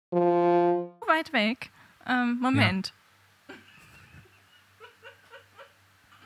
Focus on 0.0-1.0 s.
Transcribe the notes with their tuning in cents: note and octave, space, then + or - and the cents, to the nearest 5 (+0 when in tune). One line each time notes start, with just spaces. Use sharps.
F3 -5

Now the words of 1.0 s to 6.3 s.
weit weg. Ähm, Moment.